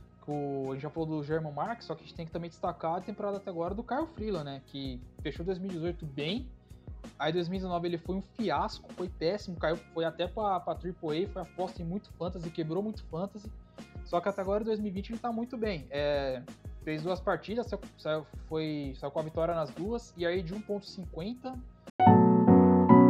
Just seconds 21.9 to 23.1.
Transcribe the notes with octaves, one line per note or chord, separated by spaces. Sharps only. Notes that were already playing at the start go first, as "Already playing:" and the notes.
F#5
B2 F#3 A3 A5
F#2 F#3 B3
B2 F#3 C#4 B5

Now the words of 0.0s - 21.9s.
O, a gente já falou do German Marx, só que a gente tem que também destacar a temporada até agora do Kyle Freeland, né? Que fechou 2018 bem. Aí 2019 ele foi um fiasco, foi péssimo, caiu, foi até pra, pra AAA, foi aposta em muito fantasy, quebrou muito fantasy. Só que até agora 2020 ele tá muito bem. É, fez duas partidas, saiu, foi, saiu com a vitória nas duas, e aí de 1.50